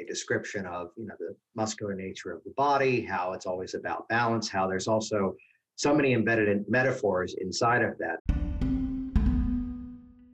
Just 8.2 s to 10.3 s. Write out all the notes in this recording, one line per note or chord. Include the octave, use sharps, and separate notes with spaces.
D4
C4
A3
B3